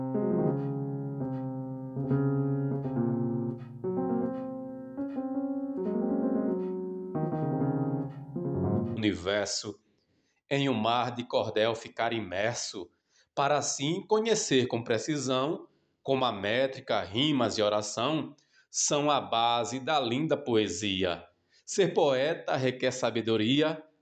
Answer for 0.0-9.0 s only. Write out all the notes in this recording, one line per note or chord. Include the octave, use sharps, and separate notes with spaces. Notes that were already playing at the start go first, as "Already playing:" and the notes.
Already playing: C3
G#3
F#3
F3
D#3
C#3
C3
C#3
C3
C#3
C#3
C3
A#2
A#2
F#3
C4
A#3
C4
C#4
C4
C#4
F#3
G#3
A#3
C4
C#4
C4
G#3
F#3
D#3
F3
D#3
C#3
C3
C#3
F3
C#3
F#2
G#2
A#2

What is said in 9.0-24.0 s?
universo, em um mar de cordel ficar imerso, para assim conhecer com precisão como a métrica, rimas e oração são a base da linda poesia. Ser poeta requer sabedoria